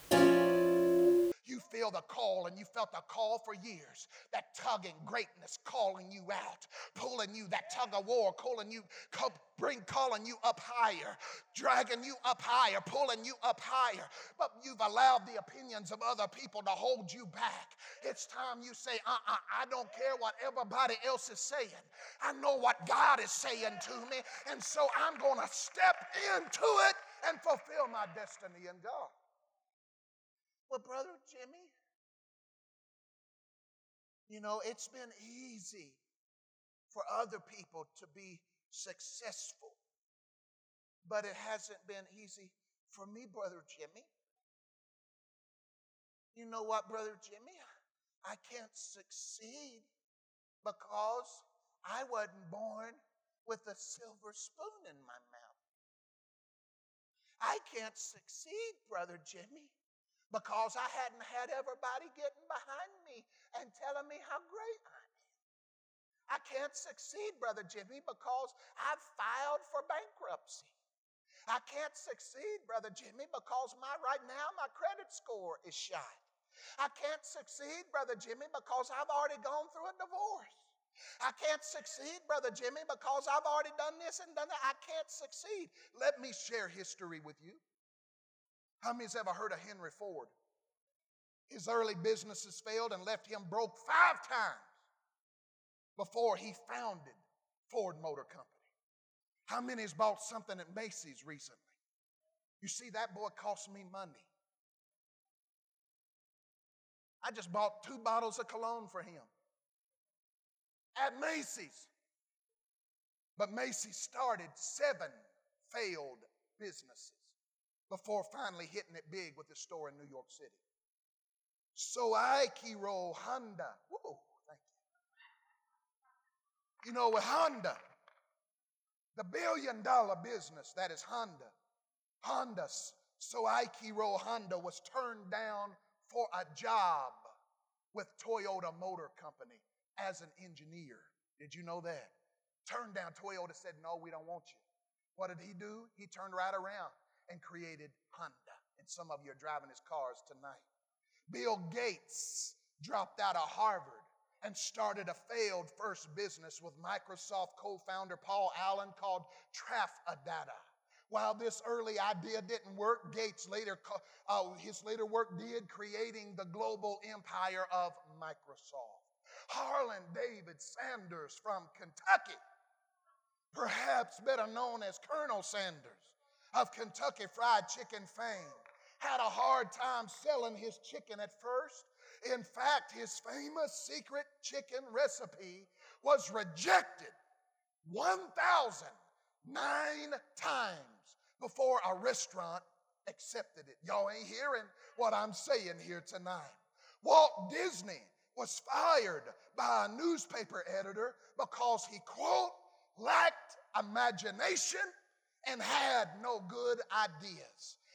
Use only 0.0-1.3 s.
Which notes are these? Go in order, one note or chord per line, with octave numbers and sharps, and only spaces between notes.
F3 C#4 E4 F4 C#5 D5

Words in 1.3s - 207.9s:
You feel the call and you felt the call for years. That tugging greatness calling you out, pulling you, that tug of war calling you, bring calling you up higher, dragging you up higher, pulling you up higher. But you've allowed the opinions of other people to hold you back. It's time you say, uh uh I don't care what everybody else is saying. I know what God is saying to me, and so I'm going to step into it and fulfill my destiny in God. Well, Brother Jimmy, you know, it's been easy for other people to be successful, but it hasn't been easy for me, Brother Jimmy. You know what, Brother Jimmy? I can't succeed because I wasn't born with a silver spoon in my mouth. I can't succeed, Brother Jimmy, because I hadn't had everybody getting behind me and telling me how great I am. I can't succeed, Brother Jimmy, because I've filed for bankruptcy. I can't succeed, Brother Jimmy, because my right now my credit score is shot. I can't succeed, Brother Jimmy, because I've already gone through a divorce. I can't succeed, Brother Jimmy, because I've already done this and done that. I can't succeed. Let me share history with you. How many's ever heard of Henry Ford? His early businesses failed and left him broke five times before he founded Ford Motor Company. How many has bought something at Macy's recently? You see, that boy cost me money. I just bought two bottles of cologne for him at Macy's. But Macy's started seven failed businesses before finally hitting it big with the store in New York City. Soichiro Honda. Whoa, thank you. You know, with Honda, the billion dollar business that is Honda, Honda, Soichiro Honda was turned down for a job with Toyota Motor Company as an engineer. Did you know that? Turned down. Toyota said, No, we don't want you. What did he do? He turned right around and created Honda. And some of you are driving his cars tonight. Bill Gates dropped out of Harvard and started a failed first business with Microsoft co founder Paul Allen called Traf-O-Data. While this early idea didn't work, Gates later, uh, his later work did, creating the global empire of Microsoft. Harlan David Sanders from Kentucky, perhaps better known as Colonel Sanders of Kentucky Fried Chicken fame, had a hard time selling his chicken at first. In fact, his famous secret chicken recipe was rejected 1,009 times before a restaurant accepted it. Y'all ain't hearing what I'm saying here tonight. Walt Disney was fired by a newspaper editor because he, quote, lacked imagination and had no good ideas.